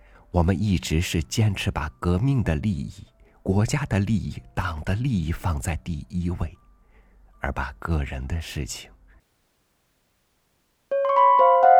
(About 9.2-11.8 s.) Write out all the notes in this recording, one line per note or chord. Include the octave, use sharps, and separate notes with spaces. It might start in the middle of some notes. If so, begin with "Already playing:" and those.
C#5
C6 C#6
B5 C6
C5 F5
D#5 F5 F#5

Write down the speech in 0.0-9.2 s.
我们一直是坚持把革命的利益、国家的利益、党的利益放在第一位，而把个人的事情、